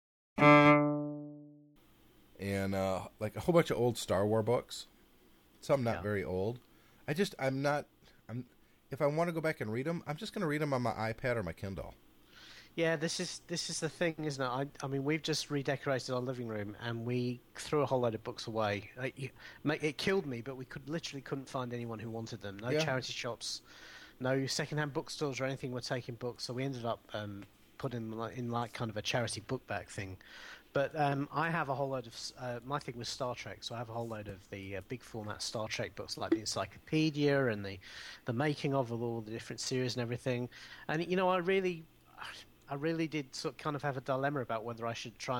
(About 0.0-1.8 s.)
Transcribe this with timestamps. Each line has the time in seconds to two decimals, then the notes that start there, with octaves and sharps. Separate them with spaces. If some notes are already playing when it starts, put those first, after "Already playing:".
0.39 D3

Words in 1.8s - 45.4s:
and uh, like a whole bunch of old Star Wars books. Some not Yeah. very old. I just I'm not I'm. If I want to go back and read them, I'm just going to read them on my iPad or my Kindle. Yeah, this is this is the thing, isn't it? I, I mean, we've just redecorated our living room and we threw a whole load of books away. Mate, it killed me, but we could literally couldn't find anyone who wanted them. No Yeah. charity shops, no secondhand bookstores or anything were taking books. So we ended up um, putting them in like kind of a charity book bag thing. But um, I have a whole load of uh, my thing was Star Trek, so I have a whole load of the uh, big format Star Trek books, like the encyclopedia and the the making of of all the different series and everything. And you know, I really, I really did sort of kind of have a dilemma about whether I should try